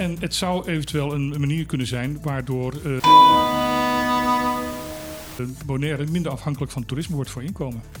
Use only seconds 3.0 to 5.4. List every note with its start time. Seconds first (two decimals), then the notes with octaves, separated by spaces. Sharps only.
3.04 D#3 C4 D#4 B4
3.29 D2 B3 D#4 D#5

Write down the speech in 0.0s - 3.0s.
En het zou eventueel een manier kunnen zijn waardoor